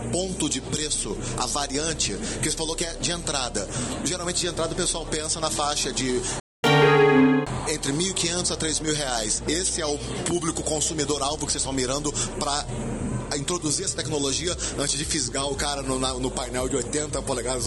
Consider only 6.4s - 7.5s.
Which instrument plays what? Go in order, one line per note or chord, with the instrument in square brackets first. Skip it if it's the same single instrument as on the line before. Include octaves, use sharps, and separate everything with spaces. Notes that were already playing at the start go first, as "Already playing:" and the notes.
[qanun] D3 C#4 G5 [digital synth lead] A#4
[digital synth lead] G#4
[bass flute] C4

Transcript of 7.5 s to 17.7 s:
entre 1.500 a 3.000 reais. Esse é o público consumidor alvo que vocês estão mirando para introduzir essa tecnologia antes de fisgar o cara no, na, no painel de 80 polegadas